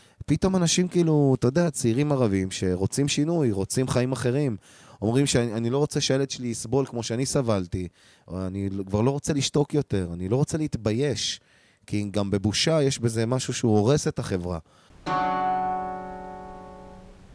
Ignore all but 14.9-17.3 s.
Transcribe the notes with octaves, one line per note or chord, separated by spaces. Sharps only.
C#3 F#3 D4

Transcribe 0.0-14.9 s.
פתאום אנשים כאילו, אתה יודע, צעירים ערבים שרוצים שינוי, רוצים חיים אחרים. אומרים שאני אני לא רוצה שהילד שלי יסבול כמו שאני סבלתי, או אני כבר לא רוצה לשתוק יותר, אני לא רוצה להתבייש, כי גם בבושה יש בזה משהו שהוא הורס את החברה.